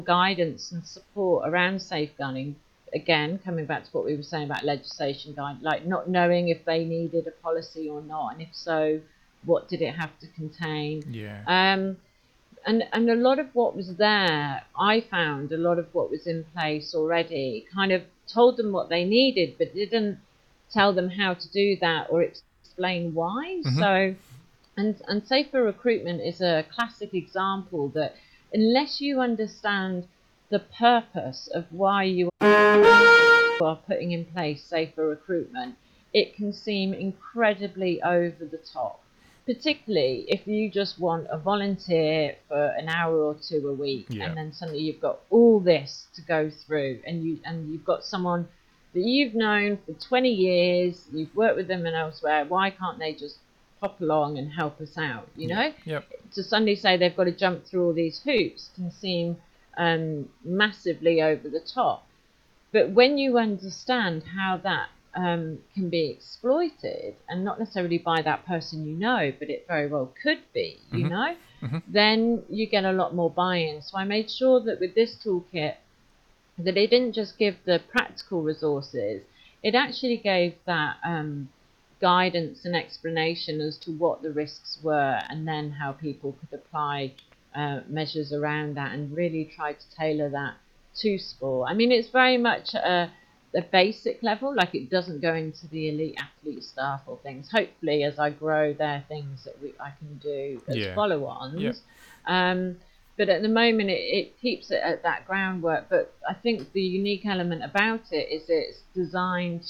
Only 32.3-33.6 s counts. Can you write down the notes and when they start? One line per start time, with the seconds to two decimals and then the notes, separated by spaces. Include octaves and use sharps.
32.42 G#3
32.84 A#4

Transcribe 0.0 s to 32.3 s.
guidance and support around safeguarding. Again, coming back to what we were saying about legislation guide, like not knowing if they needed a policy or not, and if so, what did it have to contain? Yeah. Um, and and a lot of what was there, I found a lot of what was in place already kind of told them what they needed, but didn't tell them how to do that or explain why. Mhm. So, and and safer recruitment is a classic example that unless you understand the purpose of why you